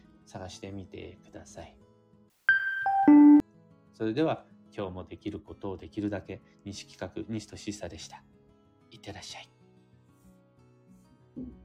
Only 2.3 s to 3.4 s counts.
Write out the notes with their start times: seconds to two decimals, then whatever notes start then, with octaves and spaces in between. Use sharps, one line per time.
2.49 G6
2.86 G5
3.08 D4